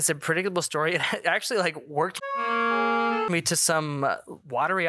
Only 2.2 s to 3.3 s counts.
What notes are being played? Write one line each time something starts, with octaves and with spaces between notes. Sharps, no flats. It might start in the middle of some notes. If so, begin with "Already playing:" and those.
C#5
A#3
G#4
A4